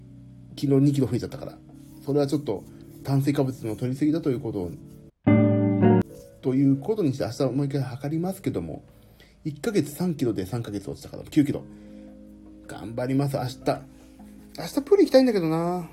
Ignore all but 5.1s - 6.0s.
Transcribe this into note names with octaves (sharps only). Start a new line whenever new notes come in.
A2 G3 D4
A2 F#3 A#3